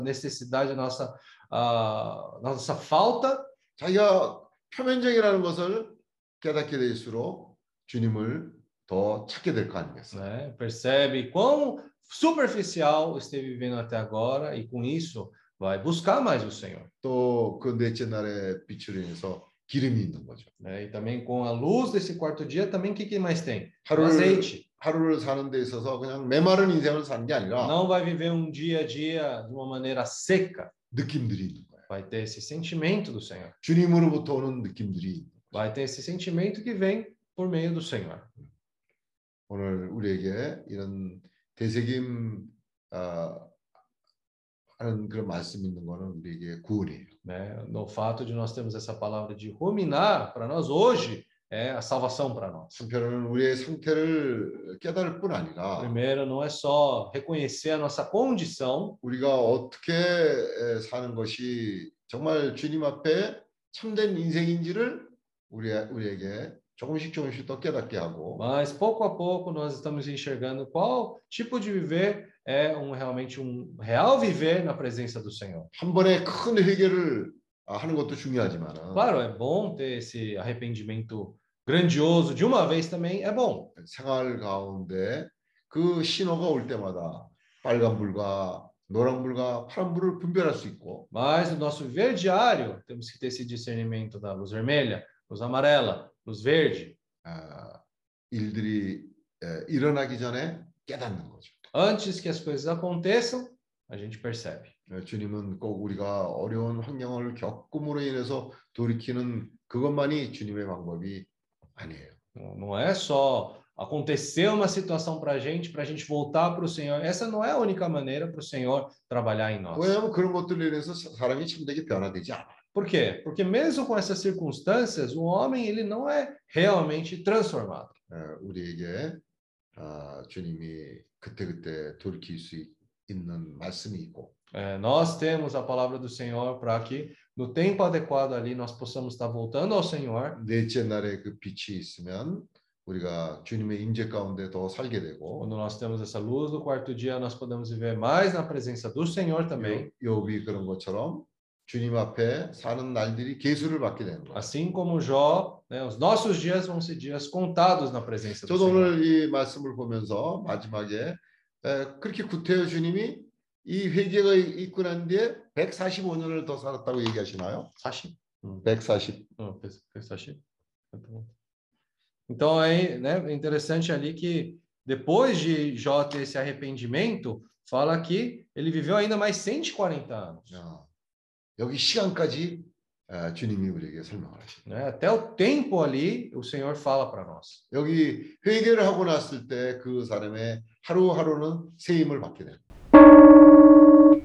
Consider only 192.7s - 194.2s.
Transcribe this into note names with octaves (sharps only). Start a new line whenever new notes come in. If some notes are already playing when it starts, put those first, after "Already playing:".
D4 D#4 C#5